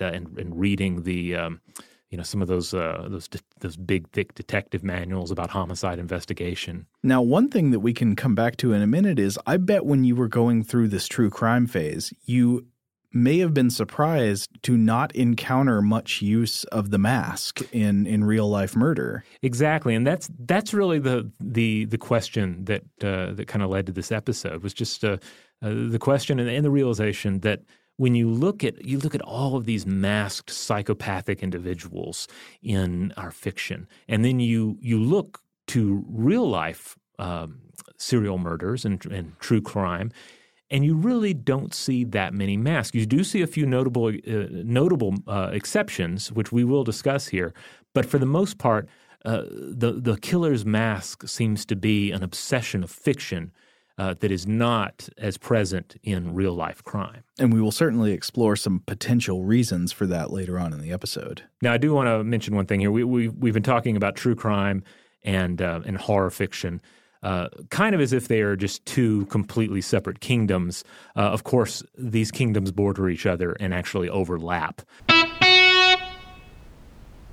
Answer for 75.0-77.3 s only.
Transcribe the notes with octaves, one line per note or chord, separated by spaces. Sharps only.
E4
F#4